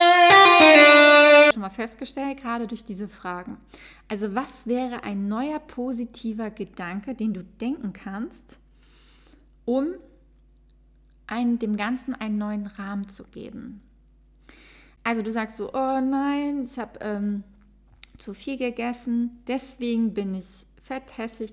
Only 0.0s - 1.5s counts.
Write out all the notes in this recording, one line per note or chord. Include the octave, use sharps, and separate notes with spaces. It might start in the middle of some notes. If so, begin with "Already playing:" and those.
Already playing: F4
G4
F4
D#4
D4